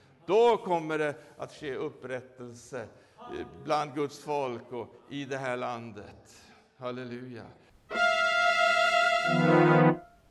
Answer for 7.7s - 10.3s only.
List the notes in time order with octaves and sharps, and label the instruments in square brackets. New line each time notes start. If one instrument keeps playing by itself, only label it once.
[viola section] E5 F5
[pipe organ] D#3 F3 B3